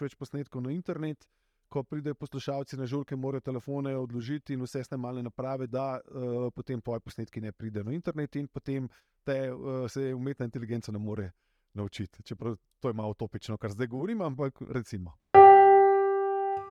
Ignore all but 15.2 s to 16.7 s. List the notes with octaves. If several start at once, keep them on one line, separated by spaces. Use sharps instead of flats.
G4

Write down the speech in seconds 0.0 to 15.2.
več posnetkov na internet, ko pridejo poslušalci na žurke, morajo telefone odložiti in vse snemalne naprave, da uh, potem tvoji posnetki ne pridejo na internet in potem te uh, se umetna inteligenca ne more naučiti. Čeprav to je malo utopično, kar zdaj govorim, ampak recimo.